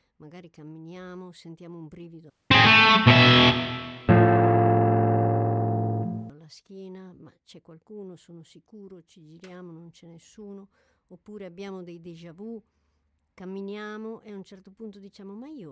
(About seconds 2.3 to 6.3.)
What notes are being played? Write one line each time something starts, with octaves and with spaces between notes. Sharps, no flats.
C4 G#4
A3
B2 E5
A2 F3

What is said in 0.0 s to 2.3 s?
magari camminiamo, sentiamo un brivido